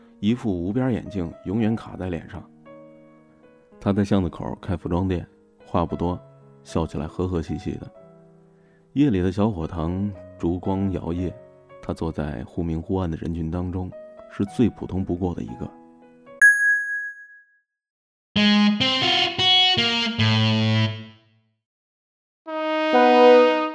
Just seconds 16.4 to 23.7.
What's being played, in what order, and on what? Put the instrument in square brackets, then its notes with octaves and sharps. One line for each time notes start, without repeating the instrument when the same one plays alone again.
[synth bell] G#6
[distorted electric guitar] G#3
C4
F4 F#4
F#4
A#3
A2
[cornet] D#4
[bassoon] B3 [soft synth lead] B4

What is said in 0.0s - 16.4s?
一副无边眼镜永远卡在脸上。她在巷子口开服装店，话不多，笑起来和和气气的。夜里的小火塘，烛光摇曳。她坐在忽明忽暗的人群当中，是最普通不过的一个。